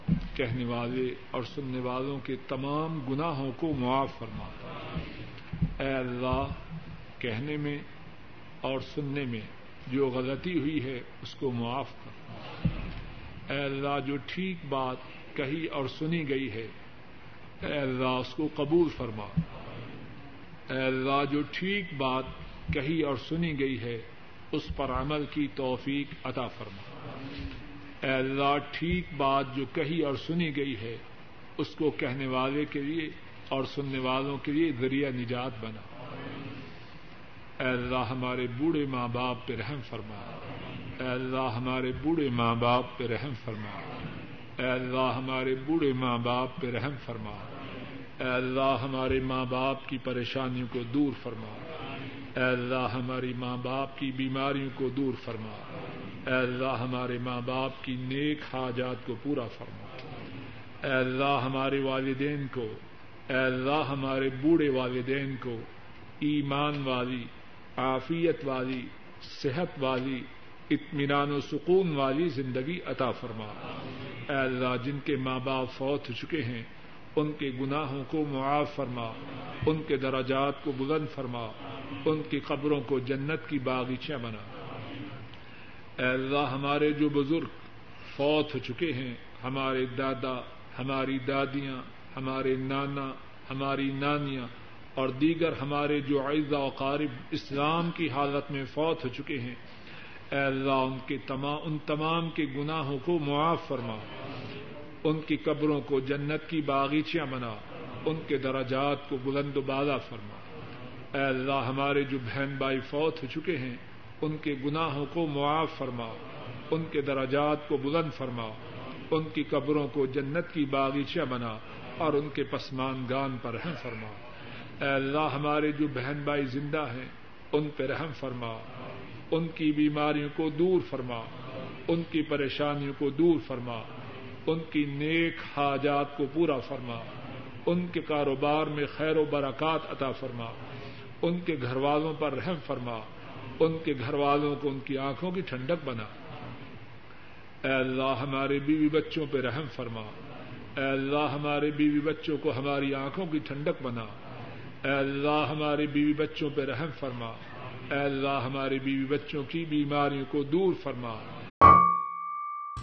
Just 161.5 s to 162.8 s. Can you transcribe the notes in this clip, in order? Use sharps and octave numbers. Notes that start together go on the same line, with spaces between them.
C#6 D6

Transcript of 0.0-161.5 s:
کہنے والے اور سننے والوں کے تمام گناہوں کو معاف فرما۔ اے اللہ، کہنے میں اور سننے میں جو غلطی ہوئی ہے، اس کو معاف کر۔ اے اللہ، جو ٹھیک بات کہی اور سنی گئی ہے، اے اللہ، اس کو قبول فرما۔ اے اللہ، جو ٹھیک بات کہی اور سنی گئی ہے، اس پر عمل کی توفیق عطا فرما۔ اے اللہ، ٹھیک بات جو کہی اور سنی گئی ہے، اس کو کہنے والے کے لیے اور سننے والوں کے لیے ذریعہ نجات بنا۔ اے اللہ، ہمارے بوڑھے ماں باپ پہ رحم فرما۔ اے اللہ، ہمارے بوڑھے ماں باپ پہ رحم فرما۔ اے اللہ، ہمارے بوڑھے ماں باپ پہ رحم فرما۔ اے اللہ، ہمارے ماں باپ کی پریشانیوں کو دور فرما۔ اے اللہ، ہماری ماں باپ کی بیماریوں کو دور فرما۔ اے اللہ ہمارے ماں باپ کی نیک حاجات کو پورا فرما۔ اے اللہ ہمارے والدین کو، اے اللہ ہمارے بوڑھے والدین کو، ایمان والی، عافیت والی، صحت والی، اطمینان و سکون والی زندگی عطا فرما۔ اے اللہ جن کے ماں باپ فوت ہو چکے ہیں، ان کے گناہوں کو معاف فرما، ان کے دراجات کو بلند فرما، ان کی قبروں کو جنت کی باغیچہ بنا۔ اے اللہ ہمارے جو بزرگ فوت ہو چکے ہیں، ہمارے دادا، ہماری دادیاں، ہمارے نانا، ہماری نانیاں اور دیگر ہمارے جو عائزہ وقارب اسلام کی حالت میں فوت ہو چکے ہیں۔ اے اللہ، ان کے تمام، ان تمام کے گناہوں کو معاف فرما۔ ان کی قبروں کو جنت کی باغیچیاں بنا۔ ان کے دراجات کو بلند و بالا فرما۔ اے اللہ، ہمارے جو بہن بھائی فوت ہو چکے ہیں ان کے گناہوں کو معاف فرما ان کے دراجات کو بلند فرما ان کی قبروں کو جنت کی باغیچیاں بنا اور ان کے پسمان گان پر رحم فرما اے اللہ، ہمارے جو بہن بھائی زندہ ہیں، ان پہ رحم فرما ان کی بیماریوں کو دور فرما ان کی پریشانیوں کو دور فرما ان کی نیک حاجات کو پورا فرما ان کے کاروبار میں خیر و برکات عطا فرما ان کے گھر والوں پر رحم فرما ان کے گھر والوں کو ان کی آنکھوں کی ٹھنڈک بنا۔ اے اللہ ہمارے بیوی بچوں پہ رحم فرما۔ اے اللہ ہمارے بیوی بچوں کو ہماری آنکھوں کی ٹھنڈک بنا۔ اے اللہ ہمارے بیوی بچوں پہ رحم فرما۔ اے اللہ ہمارے بیوی بچوں کی بیماریوں کو دور فرما۔